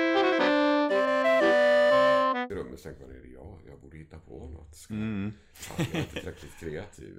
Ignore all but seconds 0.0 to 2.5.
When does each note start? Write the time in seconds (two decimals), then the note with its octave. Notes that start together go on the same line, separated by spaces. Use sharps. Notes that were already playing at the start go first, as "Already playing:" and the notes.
Already playing: E4 C5
0.16 G4
0.23 F#4
0.31 E4
0.39 F#3 B3 D4
0.89 G3 C4 D5
1.07 D5
1.24 E5
1.40 E3 G3 B3 D5
1.91 C4
2.33 B3